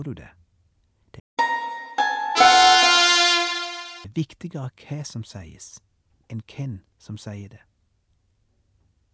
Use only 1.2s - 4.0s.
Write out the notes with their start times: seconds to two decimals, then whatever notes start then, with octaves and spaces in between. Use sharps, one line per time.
1.39 A#5
1.98 G#5 A5
2.37 F4 A4 F#5
2.82 F5